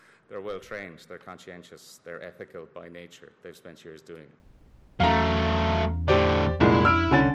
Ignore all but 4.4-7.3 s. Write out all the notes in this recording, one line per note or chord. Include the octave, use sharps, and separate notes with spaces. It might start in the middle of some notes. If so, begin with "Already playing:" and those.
E2 F#3 A3 C#4 F5 A#5
A2 D3 G4 C5 D5
C2 F2 A#2 G#3 C#4 D4 E4 B5
E6 F6 D7
C2 D3 C#4 A6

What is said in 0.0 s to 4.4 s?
They're well trained, they're conscientious, they're ethical by nature, they've spent years doing it.